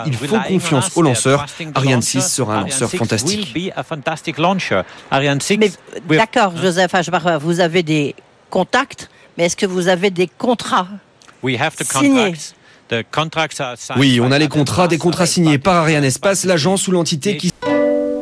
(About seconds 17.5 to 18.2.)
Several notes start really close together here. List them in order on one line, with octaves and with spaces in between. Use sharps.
B4 D4 B3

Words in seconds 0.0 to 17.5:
Il faut confiance aux lanceurs. Ariane 6 sera un lanceur fantastique. D'accord, Joseph vous avez des contacts mais est-ce que vous avez des contrats signés oui, on a les contrats, des contrats signés par Ariane Espace, l'agence ou l'entité qui